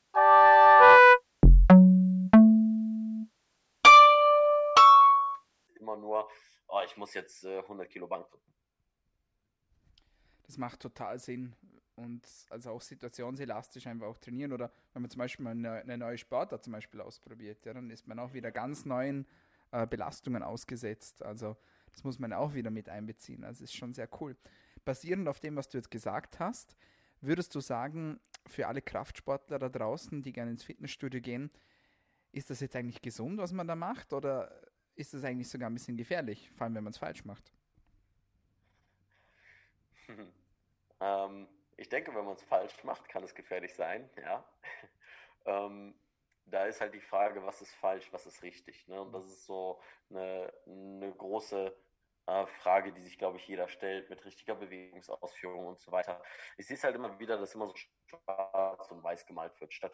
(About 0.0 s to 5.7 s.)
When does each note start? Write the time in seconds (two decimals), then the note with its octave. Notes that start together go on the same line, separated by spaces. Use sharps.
0.15 G4 D5 A5
0.81 B4
1.43 F1
1.70 F#3
2.33 A3
3.85 D5 D6
4.77 C#6 E6